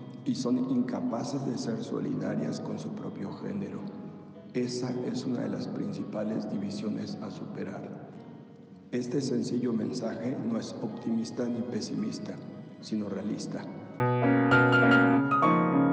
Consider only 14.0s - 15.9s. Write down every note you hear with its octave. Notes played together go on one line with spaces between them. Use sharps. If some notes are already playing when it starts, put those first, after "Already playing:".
Already playing: B2
A#3 C#4
B2 F6
F6
A#3 C#4
F6
C#3
D#6
F3 A#3 D#4 C#6
C#3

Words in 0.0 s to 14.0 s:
y son incapaces de ser solidarias con su propio género. Esa es una de las principales divisiones a superar. Este sencillo mensaje no es optimista ni pesimista, sino realista.